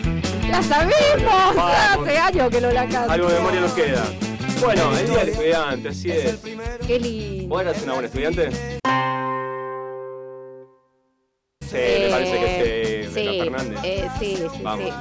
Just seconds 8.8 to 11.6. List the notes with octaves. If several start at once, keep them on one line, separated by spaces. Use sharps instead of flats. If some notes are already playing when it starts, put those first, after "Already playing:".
C3 C4 C6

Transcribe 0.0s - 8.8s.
¡La sabemos! Vamos. Hace años que no la canto. Algo de memoria nos queda. Bueno, el día del estudiante, así es. Qué lindo. ¿Vos eras una buena estudiante?